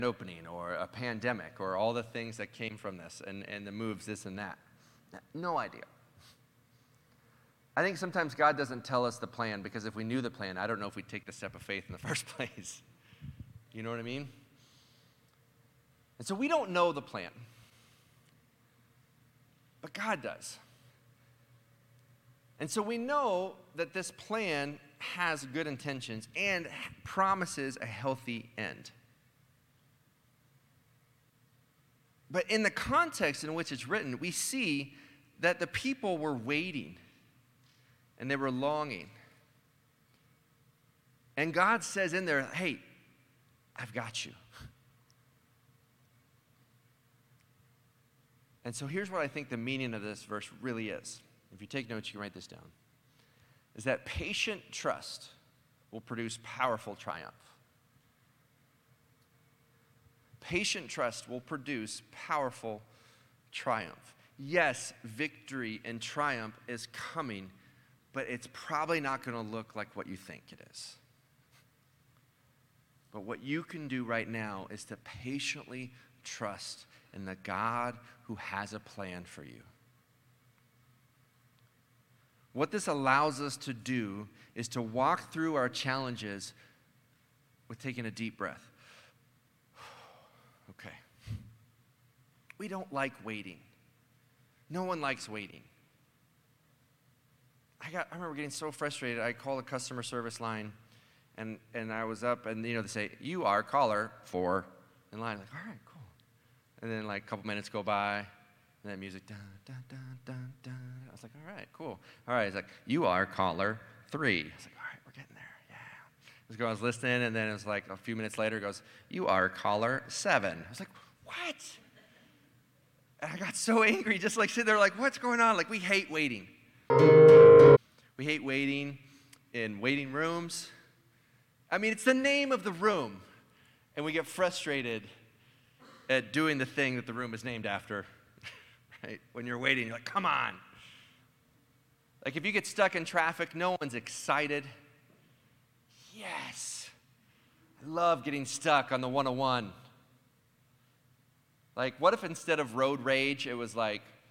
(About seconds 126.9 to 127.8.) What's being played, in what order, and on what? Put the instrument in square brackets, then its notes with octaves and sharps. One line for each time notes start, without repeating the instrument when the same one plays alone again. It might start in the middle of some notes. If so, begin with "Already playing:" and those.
Already playing: [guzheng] C3 G#4 A#4 C5
D#3
G#2
C#3